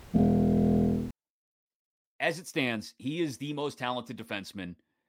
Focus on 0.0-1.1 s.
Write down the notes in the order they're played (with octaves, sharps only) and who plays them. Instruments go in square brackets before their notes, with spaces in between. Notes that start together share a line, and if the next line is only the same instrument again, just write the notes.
[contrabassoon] E1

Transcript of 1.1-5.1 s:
As it stands, he is the most talented defenseman